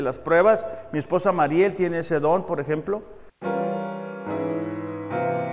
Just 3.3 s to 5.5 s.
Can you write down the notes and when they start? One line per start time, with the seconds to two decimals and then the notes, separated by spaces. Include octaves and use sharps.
3.41 E3 G3 C#4 F4 A#4
4.26 G#2 E3 G#3 C#4 E4
5.11 C3 E3 A#3 F4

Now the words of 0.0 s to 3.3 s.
las pruebas. Mi esposa Mariel tiene ese don, por ejemplo.